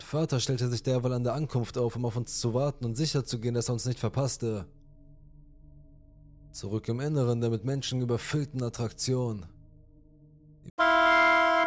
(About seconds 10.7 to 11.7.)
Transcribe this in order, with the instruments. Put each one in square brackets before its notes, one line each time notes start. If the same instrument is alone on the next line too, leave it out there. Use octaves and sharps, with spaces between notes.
[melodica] E4 F5 C6